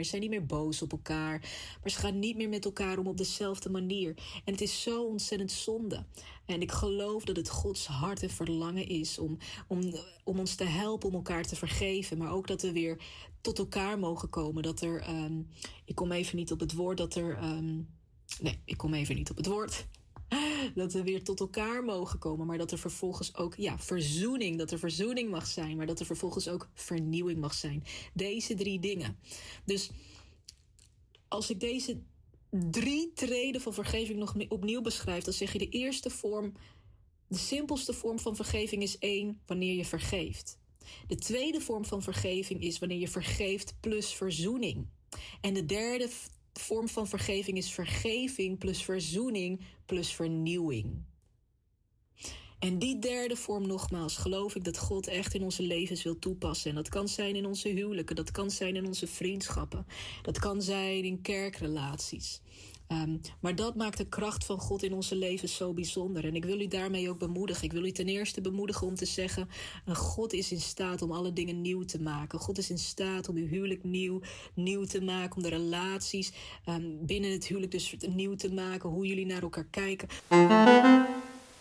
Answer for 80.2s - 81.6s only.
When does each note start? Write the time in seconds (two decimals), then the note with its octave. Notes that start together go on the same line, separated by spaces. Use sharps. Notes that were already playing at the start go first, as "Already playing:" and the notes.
80.32 F3
80.49 A3
80.66 B3
80.84 C4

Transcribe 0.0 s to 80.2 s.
Ze zijn niet meer boos op elkaar. Maar ze gaan niet meer met elkaar om op dezelfde manier. En het is zo ontzettend zonde. En ik geloof dat het Gods hart en verlangen is om, om, om ons te helpen om elkaar te vergeven. Maar ook dat we weer tot elkaar mogen komen. Dat er, um, ik kom even niet op het woord, dat er. Um, nee, ik kom even niet op het woord dat we weer tot elkaar mogen komen, maar dat er vervolgens ook ja, verzoening, dat er verzoening mag zijn, maar dat er vervolgens ook vernieuwing mag zijn. Deze drie dingen. Dus als ik deze drie treden van vergeving nog opnieuw beschrijf, dan zeg je de eerste vorm, de simpelste vorm van vergeving is één, wanneer je vergeeft. De tweede vorm van vergeving is wanneer je vergeeft plus verzoening. En de derde vorm van vergeving is vergeving plus verzoening plus vernieuwing. En die derde vorm, nogmaals, geloof ik dat God echt in onze levens wil toepassen. En dat kan zijn in onze huwelijken, dat kan zijn in onze vriendschappen, dat kan zijn in kerkrelaties. Um, maar dat maakt de kracht van God in onze leven zo bijzonder. En ik wil u daarmee ook bemoedigen. Ik wil u ten eerste bemoedigen om te zeggen: God is in staat om alle dingen nieuw te maken. God is in staat om uw huwelijk nieuw, nieuw te maken. Om de relaties um, binnen het huwelijk dus nieuw te maken. Hoe jullie naar elkaar kijken.